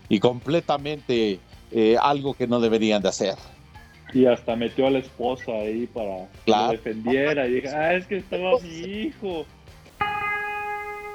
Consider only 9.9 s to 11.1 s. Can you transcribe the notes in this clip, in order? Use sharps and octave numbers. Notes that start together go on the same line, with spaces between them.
G#4
G#4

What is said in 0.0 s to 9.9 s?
completamente eh, algo que no deberían de hacer. Y hasta metió a la esposa ahí para que lo defendiera. Y dije, ah, es que estaba mi hijo.